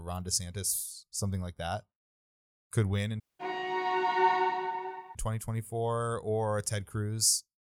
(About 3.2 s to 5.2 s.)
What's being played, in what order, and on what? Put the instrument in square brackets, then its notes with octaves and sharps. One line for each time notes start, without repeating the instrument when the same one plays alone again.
[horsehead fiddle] F#4 A#5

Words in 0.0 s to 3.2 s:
Ron DeSantis, something like that, could win in